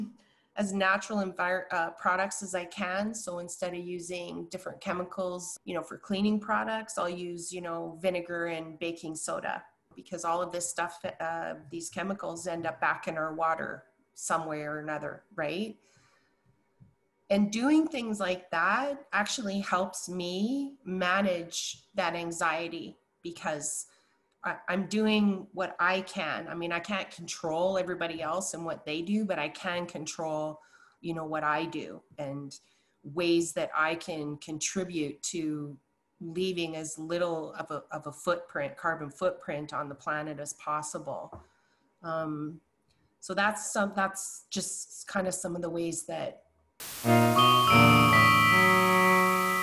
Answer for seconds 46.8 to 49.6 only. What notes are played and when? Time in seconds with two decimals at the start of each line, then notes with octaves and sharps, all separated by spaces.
47.04 A#2 D#4 F4
47.36 B2 C#6 D#6 G7
47.67 E2 A#2 D3 E6 D7
48.13 A2 C#6 D#6 B6
48.51 F#3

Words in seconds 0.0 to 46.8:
as natural envir- uh, products as I can. So instead of using different chemicals, you know, for cleaning products, I'll use, you know, vinegar and baking soda because all of this stuff, uh, these chemicals end up back in our water some way or another, right? And doing things like that actually helps me manage that anxiety because I'm doing what I can. I mean, I can't control everybody else and what they do, but I can control, you know, what I do and ways that I can contribute to leaving as little of a, of a footprint, carbon footprint on the planet as possible. Um, so that's some, that's just kind of some of the ways that,